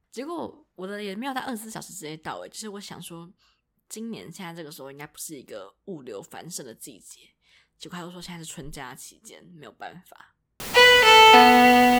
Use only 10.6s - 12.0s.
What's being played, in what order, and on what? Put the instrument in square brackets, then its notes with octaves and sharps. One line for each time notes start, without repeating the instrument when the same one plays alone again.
[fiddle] B4
A4
B3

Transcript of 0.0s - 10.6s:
结果我的也没有在二十四小时之内到诶，就是我想说，今年现在这个时候应该不是一个物流繁盛的季节。结果他又说现在是春假期间，没有办法。